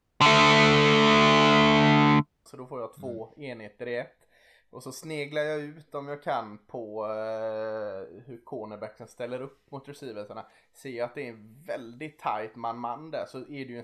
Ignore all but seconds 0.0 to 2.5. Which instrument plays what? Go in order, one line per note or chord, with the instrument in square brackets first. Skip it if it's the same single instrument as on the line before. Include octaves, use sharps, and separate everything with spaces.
[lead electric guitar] D3 A3